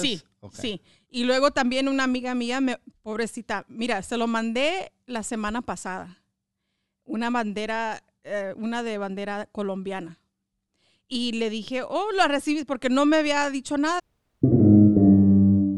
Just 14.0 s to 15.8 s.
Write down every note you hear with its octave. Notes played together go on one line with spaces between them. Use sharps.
C3
A#2
G#2
G2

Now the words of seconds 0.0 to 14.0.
Sí, sí. Y luego también una amiga mía, me, pobrecita, mira, se lo mandé la semana pasada. Una bandera, eh, una de bandera colombiana. Y le dije, oh, lo recibí, porque no me había dicho nada.